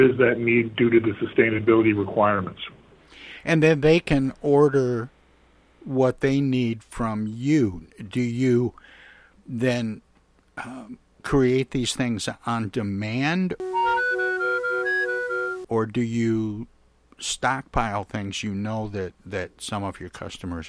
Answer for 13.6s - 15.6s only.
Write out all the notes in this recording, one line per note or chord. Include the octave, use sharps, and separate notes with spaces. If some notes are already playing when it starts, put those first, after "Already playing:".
Already playing: F#4
A#5
B4
F6
F#6
F#4
F#6
B4 F6
F6
F#4
G#6
B4
F#6
F#4 F6